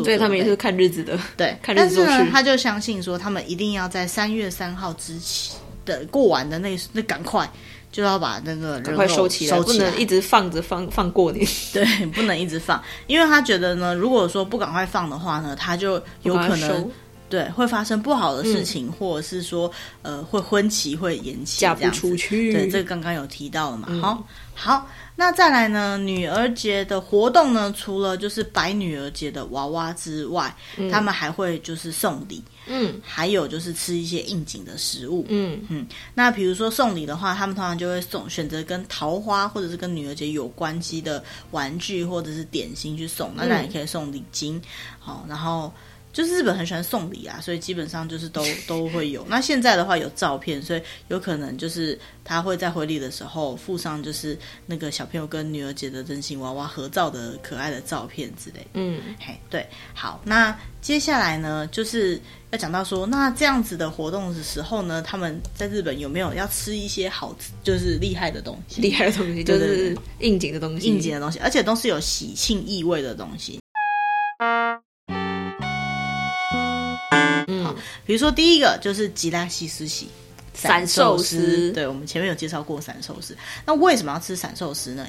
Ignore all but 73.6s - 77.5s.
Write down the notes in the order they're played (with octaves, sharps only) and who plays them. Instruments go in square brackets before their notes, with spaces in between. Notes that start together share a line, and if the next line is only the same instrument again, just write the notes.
[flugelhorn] G#5
A#3
[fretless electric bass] F#2 [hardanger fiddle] G4 A4
[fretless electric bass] C#2 [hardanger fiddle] F#5 C#6
[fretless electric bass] E2 B3
[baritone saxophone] D3 [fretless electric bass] E3 C#4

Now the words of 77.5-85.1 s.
嗯，好，比如说第一个就是吉拉西斯喜散寿司，对，我们前面有介绍过散寿司。那为什么要吃散寿司呢？